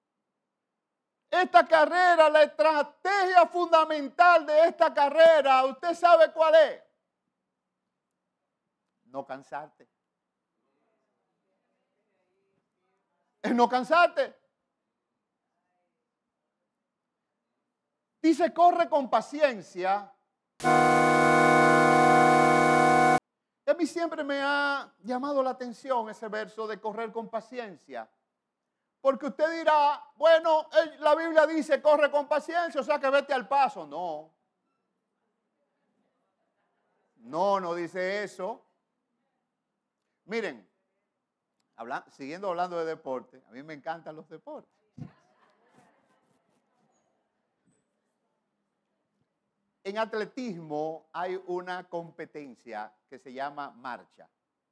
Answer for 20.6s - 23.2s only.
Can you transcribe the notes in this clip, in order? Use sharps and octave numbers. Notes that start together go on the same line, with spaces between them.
D#3 B3 F4 F#5